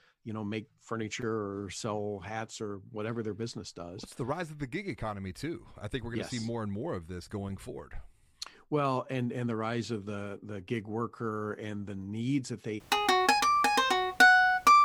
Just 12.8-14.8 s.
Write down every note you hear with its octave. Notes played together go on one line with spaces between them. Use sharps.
G#4
F#4
G#5
D6
G#5
C5
F#4
F#5
D6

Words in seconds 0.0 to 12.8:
you know make furniture or sell hats or whatever their business does. It's the rise of the gig economy too. I think we're going to yes. see more and more of this going forward. Well, and and the rise of the the gig worker and the needs that they